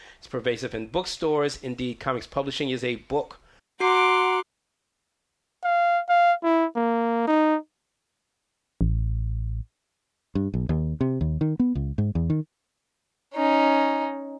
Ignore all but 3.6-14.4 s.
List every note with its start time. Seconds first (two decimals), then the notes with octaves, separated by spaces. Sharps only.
3.80 F#4 F#5 A#5 C6 D6 F#6 C7 D7
5.64 F5
6.09 F5
6.44 E4
6.76 A#3
7.27 D#4
8.81 A1
10.35 G2
10.54 B1
10.69 D#2
11.01 C3
11.21 D#2
11.41 D#3
11.60 B3
11.75 C#2
11.98 G#2
12.15 E2
12.30 D#3
13.35 C#4 D#4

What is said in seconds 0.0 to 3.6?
It's pervasive in bookstores. Indeed, comics publishing is a book